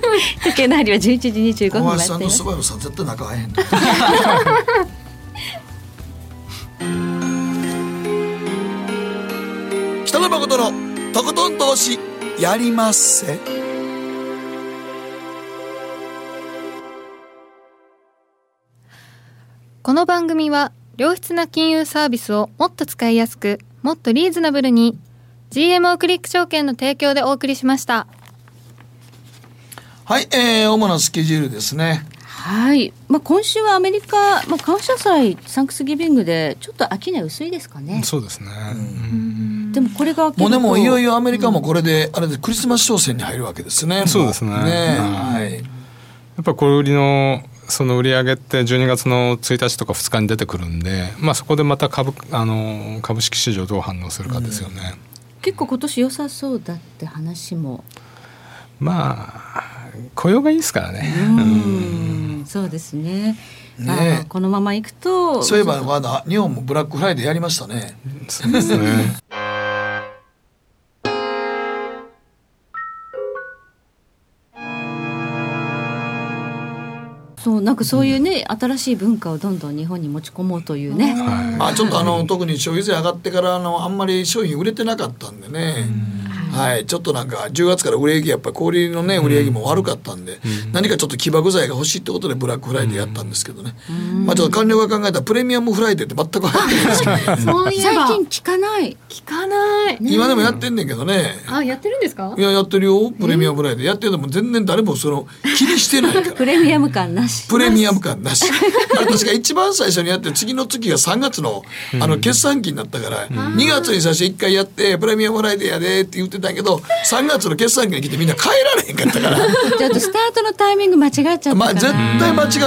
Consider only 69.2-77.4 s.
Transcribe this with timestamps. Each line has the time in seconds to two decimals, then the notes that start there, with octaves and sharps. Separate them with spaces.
69.31 G#2 C5 C#5 G5
71.05 A#3 C4 G#4
72.74 E6 A#6
73.14 G#4 B4 C5
73.35 C#6 F#6
74.58 B2 D3 E3 A#3 D4 E4 G#5